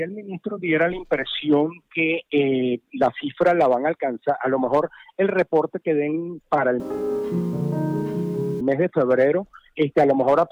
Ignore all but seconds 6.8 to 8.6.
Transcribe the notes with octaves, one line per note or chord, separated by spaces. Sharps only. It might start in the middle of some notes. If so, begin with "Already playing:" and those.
Already playing: G3 C4 C#4 D#4
G#4
A#3
F3
D3
D#4
G#3
F3
C#3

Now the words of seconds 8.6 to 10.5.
mes de febrero, este, a lo mejor